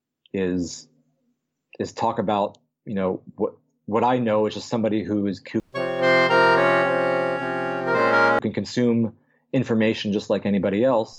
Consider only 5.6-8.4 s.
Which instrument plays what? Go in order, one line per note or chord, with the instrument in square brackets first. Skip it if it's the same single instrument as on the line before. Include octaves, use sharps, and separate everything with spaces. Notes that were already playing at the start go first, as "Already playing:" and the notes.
[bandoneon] C3 F3 C4 C#5 C#6
C5 C6
C3 F3 C4 A#4 A#5
C#4 C#5
C3 F3 C4
C3 F3 C4
A#4
A#2 G#3 C4 C#4 C5
A#3 A#4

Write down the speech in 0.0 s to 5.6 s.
is is talk about you know what what I know is just somebody who is who